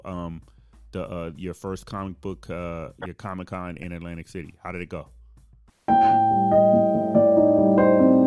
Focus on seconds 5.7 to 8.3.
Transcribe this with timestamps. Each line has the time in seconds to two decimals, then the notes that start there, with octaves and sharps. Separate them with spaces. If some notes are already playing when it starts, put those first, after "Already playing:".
5.88 A2 G5
6.10 A2
6.31 G3
6.51 G3 D#5
6.73 A2
6.94 A2
7.15 A2 D5
7.37 D#4
7.58 G3
7.78 D#4 C5
7.99 C4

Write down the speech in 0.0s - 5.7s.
Um, the uh your first comic book, uh, your Comic Con in Atlantic City. How did it go?